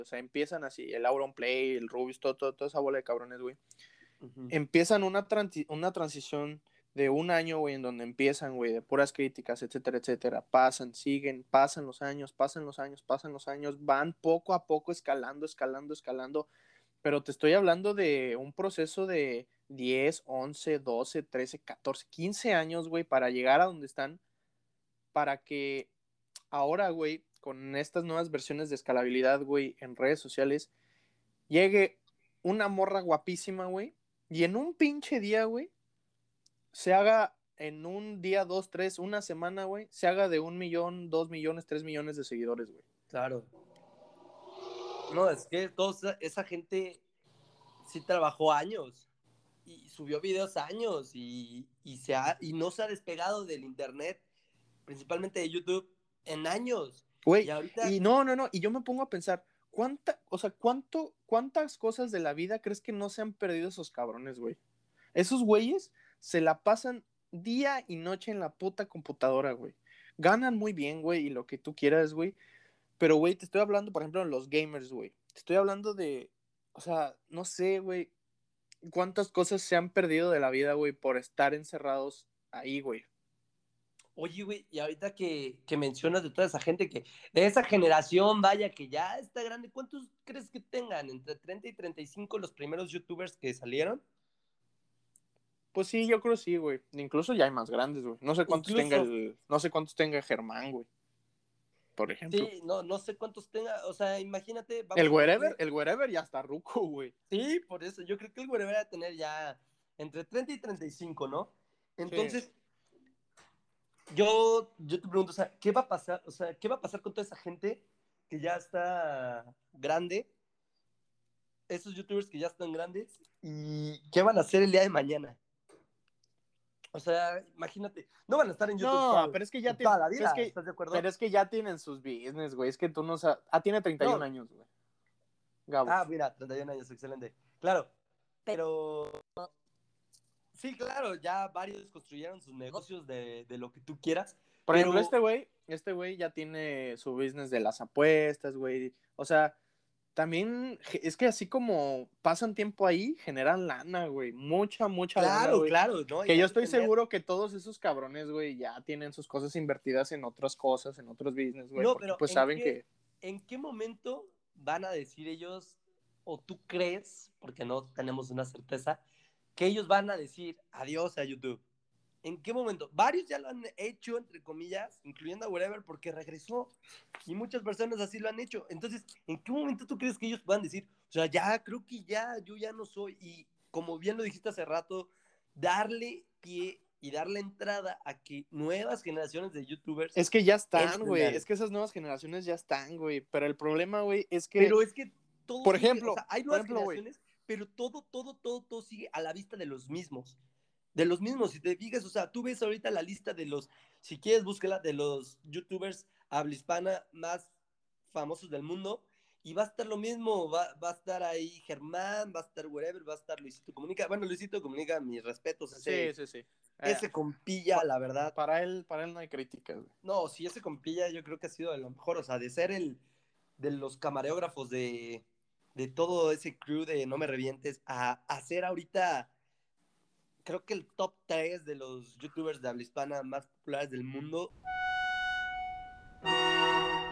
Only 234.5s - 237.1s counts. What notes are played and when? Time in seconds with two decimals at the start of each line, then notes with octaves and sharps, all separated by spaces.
234.66 F#5
236.26 E3 F#4 A#5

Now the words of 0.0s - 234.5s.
o sea, empiezan así, el Auron Play, el Rubius, todo, todo, toda esa bola de cabrones, güey. Uh -huh. Empiezan una, transi una transición de un año, güey, en donde empiezan, güey, de puras críticas, etcétera, etcétera. Pasan, siguen, pasan los años, pasan los años, pasan los años, van poco a poco escalando, escalando, escalando. Pero te estoy hablando de un proceso de 10, 11, 12, 13, 14, 15 años, güey, para llegar a donde están para que ahora, güey, con estas nuevas versiones de escalabilidad, güey, en redes sociales, llegue una morra guapísima, güey, y en un pinche día, güey, se haga en un día, dos, tres, una semana, güey, se haga de un millón, dos millones, tres millones de seguidores, güey. Claro. No, es que toda esa gente sí trabajó años y subió videos años y, y, se ha, y no se ha despegado del internet principalmente de YouTube, en años. Güey, y, ahorita... y no, no, no, y yo me pongo a pensar, ¿cuánta, o sea, cuánto, cuántas cosas de la vida crees que no se han perdido esos cabrones, güey? Esos güeyes se la pasan día y noche en la puta computadora, güey. Ganan muy bien, güey, y lo que tú quieras, güey. Pero, güey, te estoy hablando, por ejemplo, de los gamers, güey. Te estoy hablando de, o sea, no sé, güey, cuántas cosas se han perdido de la vida, güey, por estar encerrados ahí, güey. Oye, güey, y ahorita que, que, mencionas de toda esa gente que, de esa generación, vaya, que ya está grande, ¿cuántos crees que tengan? ¿Entre 30 y 35 los primeros youtubers que salieron? Pues sí, yo creo sí, güey. Incluso ya hay más grandes, güey. No sé cuántos Incluso... tenga el, no sé cuántos tenga Germán, güey. Por ejemplo. Sí, no, no sé cuántos tenga, o sea, imagínate. el wherever, el wherever ya está ruco, güey. Sí, por eso, yo creo que el wherever va a tener ya entre 30 y 35, ¿no? Entonces, sí yo, yo te pregunto, o sea, ¿qué va a pasar? O sea, ¿qué va a pasar con toda esa gente que ya está grande? Esos youtubers que ya están grandes y qué van a hacer el día de mañana. O sea, imagínate, no van a estar en YouTube. No, toda, pero es que ya tienen, vida, es que, ¿estás de acuerdo? Pero es que ya tienen sus business, güey. Es que tú no sabes. Ah, tiene 31 No. años, güey. Gabo. Ah, mira, 31 años, excelente. Claro, pero sí, claro, ya varios construyeron sus negocios de, de lo que tú quieras. Por pero- ejemplo, este güey, este güey ya tiene su business de las apuestas, güey. O sea, también es que así como pasan tiempo ahí, generan lana, güey. Mucha, mucha lana, Claro, güey. claro, ¿no? Que yo estoy seguro que todos esos cabrones, güey, ya tienen sus cosas invertidas en otras cosas, en otros business, güey. No, porque pero pues ¿en saben qué- que. ¿En qué momento van a decir ellos, o tú crees, porque no tenemos una certeza, que ellos van a decir adiós a YouTube? ¿En qué momento? Varios ya lo han hecho, entre comillas, incluyendo a Whatever, porque regresó. Y muchas personas así lo han hecho. Entonces, ¿en qué momento tú crees que ellos puedan decir, o sea, ya, creo que ya, yo ya no soy? Y como bien lo dijiste hace rato, darle pie y darle entrada a que nuevas generaciones de YouTubers... Es que ya están, Es güey. Es que esas nuevas generaciones ya están, güey. Pero el problema, güey, es que. Pero es que todo Por sigue, ejemplo, o sea, hay nuevas ejemplo, generaciones, pero todo, todo, todo, todo sigue a la vista de los mismos. De los mismos, si te fijas, o sea, tú ves ahorita la lista de los, si quieres, búsquela, de los youtubers habla hispana más famosos del mundo, y va a estar lo mismo, va, va a estar ahí Germán, va a estar whatever, va a estar Luisito Comunica. Bueno, Luisito Comunica, mis respetos, ese, Sí, sí, sí. Eh, ese compilla, la verdad. para él, para él no hay críticas. No, sí, ese compilla yo creo que ha sido de lo mejor, o sea, de ser el de los camarógrafos de, de todo ese crew de No Me Revientes a hacer ahorita, creo que el top 3 de los youtubers de habla hispana más populares del mundo,